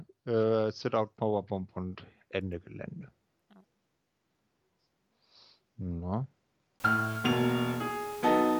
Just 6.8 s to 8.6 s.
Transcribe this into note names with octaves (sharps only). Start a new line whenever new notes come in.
A2 F6
E1 B2 A#3 F7
G#4
F#3 B3 D#4 A4